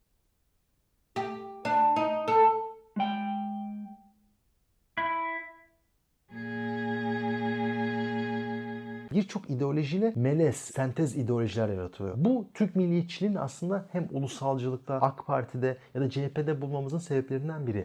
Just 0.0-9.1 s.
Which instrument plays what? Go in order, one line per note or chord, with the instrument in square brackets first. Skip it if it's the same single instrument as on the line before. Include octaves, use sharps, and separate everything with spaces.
[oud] G4
D4
D#4
A4
[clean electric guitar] G#3 G5
[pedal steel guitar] E4
[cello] A#2 G#4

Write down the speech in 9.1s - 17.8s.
Birçok ideolojiyle melez, sentez ideolojiler yaratılıyor. Bu Türk milliyetçiliğin aslında hem ulusalcılıkta, AK Parti'de ya da CHP'de bulmamızın sebeplerinden biri.